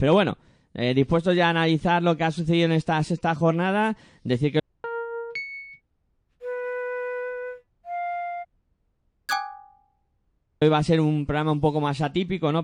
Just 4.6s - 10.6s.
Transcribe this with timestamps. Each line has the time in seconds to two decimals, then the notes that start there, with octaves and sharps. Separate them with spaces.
4.84 A#4
5.35 C#7
6.42 B4
7.85 F5
9.29 G5 G#5 D6 D#6 F#6 G#6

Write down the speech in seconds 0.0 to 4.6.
Pero bueno, eh, dispuestos ya a analizar lo que ha sucedido en esta sexta jornada, decir que